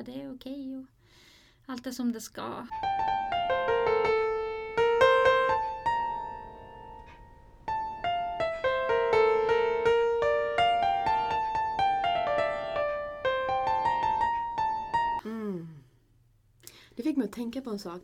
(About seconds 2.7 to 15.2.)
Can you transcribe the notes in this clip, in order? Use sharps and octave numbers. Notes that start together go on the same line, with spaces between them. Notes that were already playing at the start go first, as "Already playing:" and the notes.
Already playing: A5
G5
A5
G5
F5
C5
A#4
A4
A4
A#4
C5
C5
A5
A#5
A5
F5
E5
C5
A#4
A4
A#4
A#4
D5
F5
G5
A5
A5
A5
G5
F5
E5
D5
E5
D5
C5
G5
A5
A#5
A5
A#5
A5
A#5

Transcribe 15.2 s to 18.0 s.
mm. Det fick mig att tänka på en sak.